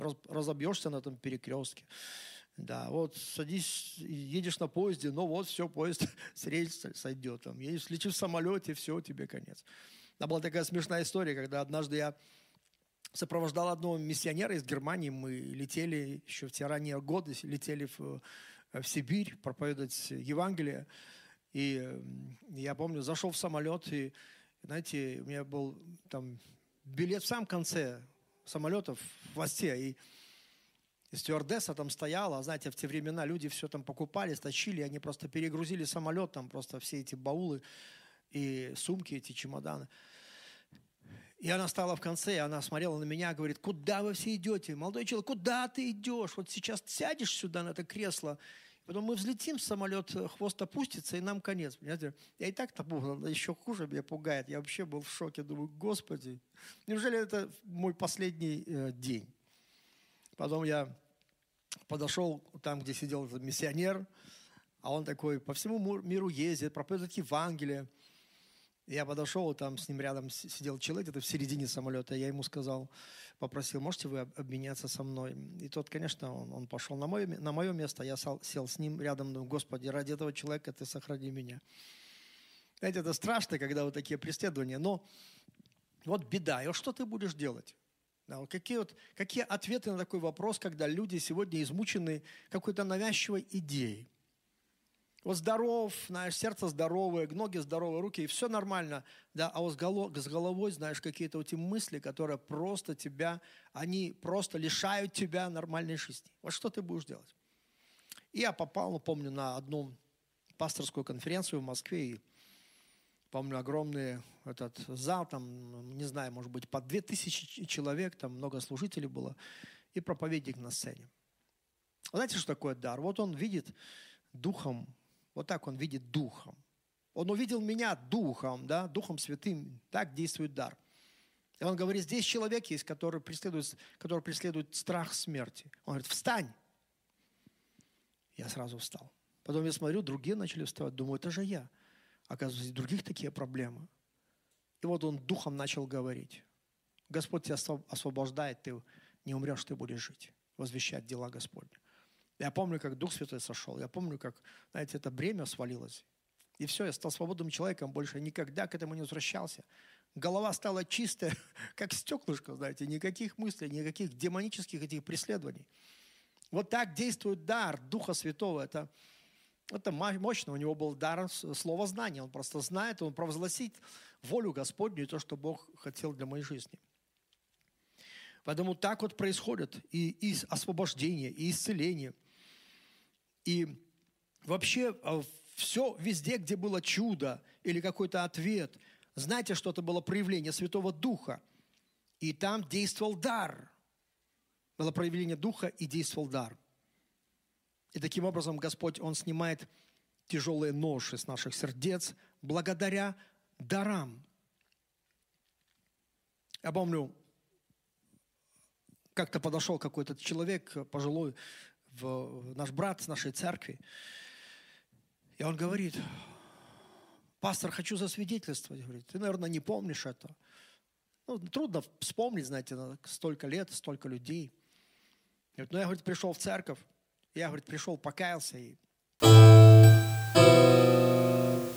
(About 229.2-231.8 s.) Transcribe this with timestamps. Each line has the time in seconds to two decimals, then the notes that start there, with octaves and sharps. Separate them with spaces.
229.22 A2 E4 E5 G5
229.83 G5
230.35 B2 F3 E4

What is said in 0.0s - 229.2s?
разобьешься на этом перекрестке. Да, вот садись, едешь на поезде, ну вот все, поезд с рельс сойдет. Там, едешь, летишь в самолете, все, тебе конец. Да, была такая смешная история, когда однажды я сопровождал одного миссионера из Германии. Мы летели еще в те ранние годы, летели в, в Сибирь проповедовать Евангелие. И я помню, зашел в самолет, и, знаете, у меня был там билет в самом конце самолета, в хвосте, и, и стюардесса там стояла, знаете, в те времена люди все там покупали, стащили, они просто перегрузили самолет, там просто все эти баулы и сумки, эти чемоданы. И она стала в конце, и она смотрела на меня, говорит, куда вы все идете? Молодой человек, куда ты идешь? Вот сейчас сядешь сюда на это кресло, Потом мы взлетим, самолет, э, хвост опустится, и нам конец. Понимаете? Я и так-то был, еще хуже меня пугает. Я вообще был в шоке. Думаю, Господи, неужели это мой последний э, день? Потом я подошел там, где сидел этот миссионер, а он такой по всему миру ездит, проповедует Евангелие. Я подошел, там с ним рядом сидел человек, это в середине самолета. Я ему сказал, попросил, можете вы обменяться со мной? И тот, конечно, он, он пошел на мое, на мое место, я сел, сел с ним рядом, думаю, Господи, ради этого человека ты сохрани меня. Знаете, это страшно, когда вот такие преследования. Но вот беда. И вот что ты будешь делать? Да, вот какие, вот, какие ответы на такой вопрос, когда люди сегодня измучены какой-то навязчивой идеей? Вот здоров, знаешь, сердце здоровое, ноги здоровые, руки, и все нормально. Да, а вот с, с головой, знаешь, какие-то вот эти мысли, которые просто тебя, они просто лишают тебя нормальной жизни. Вот что ты будешь делать? И я попал, ну, помню, на одну пасторскую конференцию в Москве, и помню, огромный этот зал, там, не знаю, может быть, по две тысячи человек, там много служителей было, и проповедник на сцене. Знаете, что такое дар? Вот он видит духом вот так он видит духом. Он увидел меня духом, да, духом святым. Так действует дар. И он говорит, здесь человек есть, который преследует, который преследует страх смерти. Он говорит, встань. Я сразу встал. Потом я смотрю, другие начали вставать. Думаю, это же я. Оказывается, у других такие проблемы. И вот он духом начал говорить. Господь тебя освобождает, ты не умрешь, ты будешь жить. Возвещать дела Господня. Я помню, как Дух Святой сошел. Я помню, как, знаете, это бремя свалилось. И все, я стал свободным человеком, больше никогда к этому не возвращался. Голова стала чистая, как стеклышко, знаете, никаких мыслей, никаких демонических этих преследований. Вот так действует дар Духа Святого. Это, это мощно. У него был дар слова знания. Он просто знает, он провозгласит волю Господню и то, что Бог хотел для моей жизни. Поэтому так вот происходит и, и освобождение, и исцеление. И вообще а, все везде, где было чудо или какой-то ответ, знаете, что это было проявление Святого Духа. И там действовал дар. Было проявление Духа и действовал дар. И таким образом Господь, Он снимает тяжелые ноши с наших сердец благодаря дарам. Я помню, как-то подошел какой-то человек пожилой, в, наш брат с нашей церкви, и он говорит, пастор, хочу засвидетельствовать. Говорит, ты, наверное, не помнишь это. Ну, трудно вспомнить, знаете, столько лет, столько людей. Говорит, ну, я, говорит, пришел в церковь, я, говорит, пришел, покаялся и